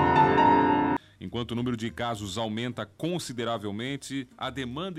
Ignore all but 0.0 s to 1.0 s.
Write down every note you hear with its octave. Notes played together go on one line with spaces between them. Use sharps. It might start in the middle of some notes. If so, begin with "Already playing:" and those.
Already playing: F2 D3 G3 A#5 C6
A5
A#5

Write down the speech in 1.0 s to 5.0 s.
Enquanto o número de casos aumenta consideravelmente, a demanda